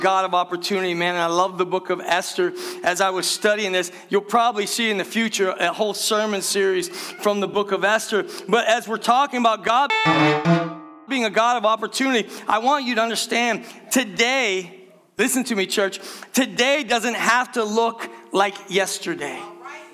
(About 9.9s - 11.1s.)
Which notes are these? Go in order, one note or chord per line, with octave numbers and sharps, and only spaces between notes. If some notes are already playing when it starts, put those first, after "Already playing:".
Already playing: A4
D#3
C#3
D3
E3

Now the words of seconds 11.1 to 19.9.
being a God of opportunity, I want you to understand today, listen to me, church, today doesn't have to look like yesterday.